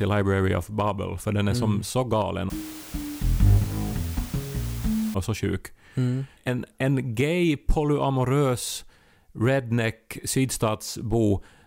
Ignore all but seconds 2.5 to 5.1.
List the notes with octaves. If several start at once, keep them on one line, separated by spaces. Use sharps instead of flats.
D#4
D4
E1
G1
G#1
E2
B3
C#3
A#1
A3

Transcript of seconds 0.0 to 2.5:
i Library of Babel, för den är som Mm. så galen